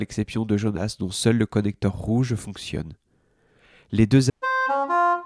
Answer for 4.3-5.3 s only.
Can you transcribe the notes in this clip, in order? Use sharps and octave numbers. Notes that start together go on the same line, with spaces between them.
C5
C#4
F4